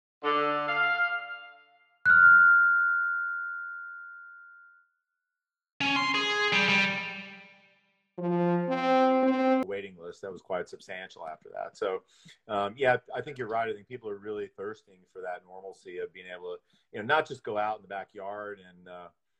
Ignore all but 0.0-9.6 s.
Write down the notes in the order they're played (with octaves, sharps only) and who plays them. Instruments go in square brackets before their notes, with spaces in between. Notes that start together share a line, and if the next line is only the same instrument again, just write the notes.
[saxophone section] D3
F5
[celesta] F6 F#6
[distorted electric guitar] C#4
C6
G#4
G3
G3
[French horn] F3
C4
C4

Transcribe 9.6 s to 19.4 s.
waiting list that was quite substantial after that. So, um, yeah, I think you're right. I think people are really thirsting for that normalcy of being able to, you know, not just go out in the backyard and, uh,